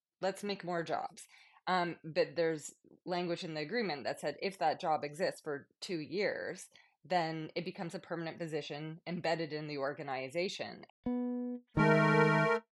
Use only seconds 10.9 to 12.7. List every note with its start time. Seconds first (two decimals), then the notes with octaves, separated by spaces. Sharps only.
11.06 B3
11.77 D#3 G#3 A3 A#4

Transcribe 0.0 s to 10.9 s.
let's make more jobs. Um, but there's language in the agreement that said if that job exists for two years, then it becomes a permanent position embedded in the organization.